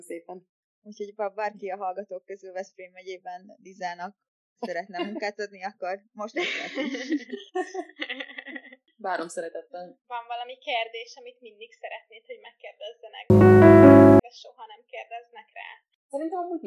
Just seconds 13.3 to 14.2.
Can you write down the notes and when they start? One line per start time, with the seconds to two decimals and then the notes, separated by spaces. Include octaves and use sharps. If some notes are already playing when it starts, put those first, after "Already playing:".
Already playing: G#1 G#2 F#3
13.41 F#4
13.62 E4
13.83 C#4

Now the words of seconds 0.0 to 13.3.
szépen. Úgyhogy ha bárki a hallgatók közül Veszprém megyében Lizának szeretne munkát adni, akkor most Várom szeretettel. Van valami kérdés, amit mindig szeretnéd, hogy megkérdezzenek,